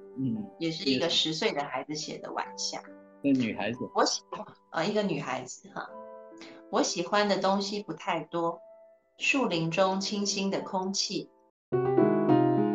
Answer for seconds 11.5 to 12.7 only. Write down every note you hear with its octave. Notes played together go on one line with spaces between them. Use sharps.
C3 F#4
G4
D#3 G#3 E4 F#4
C3 D#4 F4
G#3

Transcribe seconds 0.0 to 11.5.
嗯，也是一个十岁的孩子写的晚霞。那女孩子，我喜欢啊，一个女孩子哈。我喜欢的东西不太多，树林中清新的空气